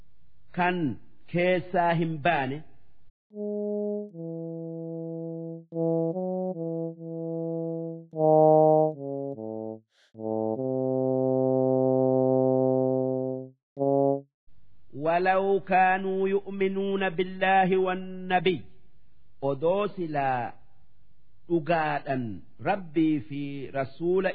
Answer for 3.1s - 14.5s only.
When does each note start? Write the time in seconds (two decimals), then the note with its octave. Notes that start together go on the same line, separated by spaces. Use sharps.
3.33 G#3
4.13 E3
5.74 E3
6.14 F#3
6.54 E3
6.95 E3
8.15 D#3
8.96 C#3
9.36 A2
10.17 A2
10.57 C3
13.78 C#3